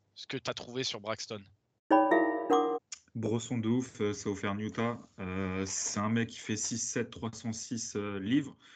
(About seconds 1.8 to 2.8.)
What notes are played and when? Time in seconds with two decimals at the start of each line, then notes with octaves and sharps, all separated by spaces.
1.91 D#4 G#4 C#5 D5 G5 B5
2.11 E4 F#4 G#4 A#4 E5 F5
2.50 D4 A#4 F#5 C6 D6 D#6